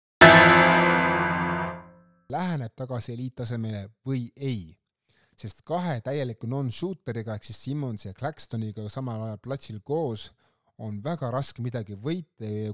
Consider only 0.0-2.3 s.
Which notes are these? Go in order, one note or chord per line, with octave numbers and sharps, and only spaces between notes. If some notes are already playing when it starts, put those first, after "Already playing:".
G#1 F2 E3 E5 G6 A6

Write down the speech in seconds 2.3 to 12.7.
läheneb tagasi eliittasemele või ei. Sest kahe täieliku non-shooteriga ehk siis Simmonsi ja Claxtoniga samal ajal platsil koos on väga raske midagi võita ja